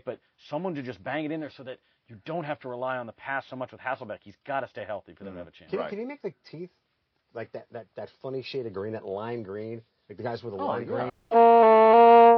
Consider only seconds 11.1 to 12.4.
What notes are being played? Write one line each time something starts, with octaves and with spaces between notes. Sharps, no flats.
A#3
A3
A#3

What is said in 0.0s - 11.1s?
But someone to just bang it in there so that you don't have to rely on the pass so much with Hasselbeck. He's got to stay healthy for them to have a chance. Can, Right. can you make the teeth like that, that, that funny shade of green, that lime green? Like the guys with the Oh, lime yeah, green.